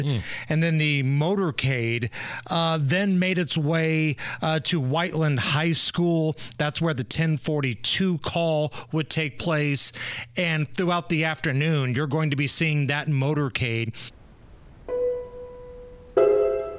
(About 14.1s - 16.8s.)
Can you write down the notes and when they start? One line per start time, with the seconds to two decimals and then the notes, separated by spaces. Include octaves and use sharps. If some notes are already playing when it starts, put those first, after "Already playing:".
14.88 B4
16.17 G#4 C5 E5 E6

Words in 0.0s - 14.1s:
Mm. And then the motorcade uh, then made its way uh, to Whiteland High School. That's where the 1042 call would take place. And throughout the afternoon, you're going to be seeing that motorcade